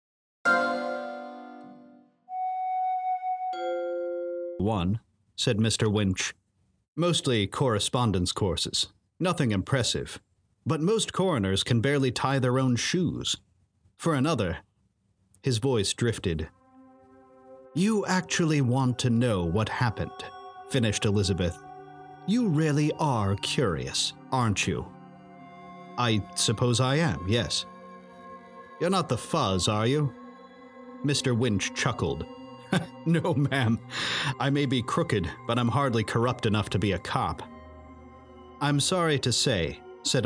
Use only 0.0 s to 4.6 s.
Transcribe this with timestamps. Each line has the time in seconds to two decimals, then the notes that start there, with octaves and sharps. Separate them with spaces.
0.45 B3 D4 F4 C5 F5
2.29 F#5
3.53 F4 C5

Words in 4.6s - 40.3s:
one. said Mr. Winch. Mostly correspondence courses. Nothing impressive. But most coroners can barely tie their own shoes. For another, his voice drifted. You actually want to know what happened, finished Elizabeth. You really are curious, aren't you? I suppose I am, yes. You're not the fuzz, are you? Mr. Winch chuckled. no, ma'am. I may be crooked, but I'm hardly corrupt enough to be a cop. I'm sorry to say, said